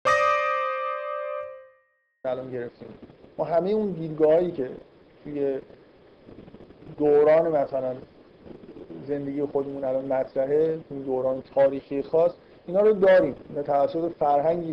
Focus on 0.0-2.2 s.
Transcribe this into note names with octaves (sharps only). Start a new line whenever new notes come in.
C5 D5 D6 D#6 A#6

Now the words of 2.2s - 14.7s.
الان گرفتیم. ما همه اون دیدگاهایی که توی دوران مثلا زندگی خودمون الان مطرحه توی دوران تاریخی خاص اینا رو داریم. به توسط فرهنگی